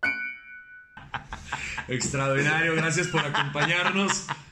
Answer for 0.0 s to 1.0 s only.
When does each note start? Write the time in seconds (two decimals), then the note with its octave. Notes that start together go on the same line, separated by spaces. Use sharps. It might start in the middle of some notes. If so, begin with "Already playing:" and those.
0.03 F#6 C#7 D7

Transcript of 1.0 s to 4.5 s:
Extraordinario. Gracias por acompañarnos.